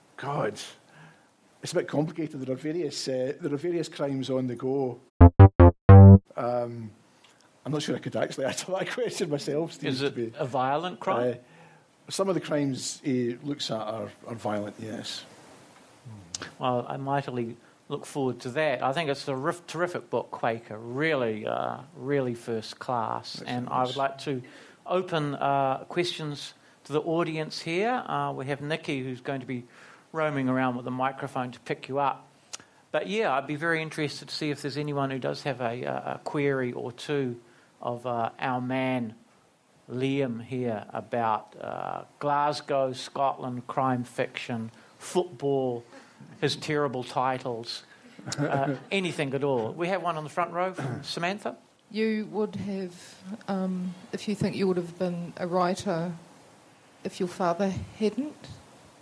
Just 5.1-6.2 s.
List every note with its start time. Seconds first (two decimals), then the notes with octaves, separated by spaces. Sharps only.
5.21 F2
5.39 G2
5.60 F2
5.89 G2